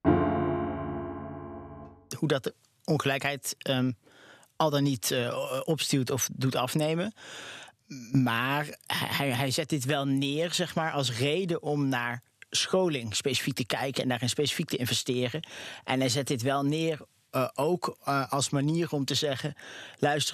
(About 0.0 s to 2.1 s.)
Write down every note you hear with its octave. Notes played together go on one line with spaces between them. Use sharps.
F#1 D2 F3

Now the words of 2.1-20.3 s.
hoe dat de ongelijkheid um, al dan niet uh, opstuwt of doet afnemen. Maar hij, hij zet dit wel neer, zeg maar, als reden om naar scholing specifiek te kijken en daarin specifiek te investeren. En hij zet dit wel neer uh, ook uh, als manier om te zeggen: luister,